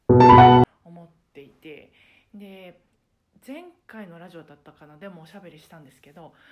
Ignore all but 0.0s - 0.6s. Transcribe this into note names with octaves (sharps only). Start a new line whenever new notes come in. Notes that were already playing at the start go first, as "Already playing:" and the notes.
B2
A5
B2 B5
F#5 A5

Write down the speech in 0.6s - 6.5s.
思っていてで前回のラジオだったかなでもおしゃべりしたんですけど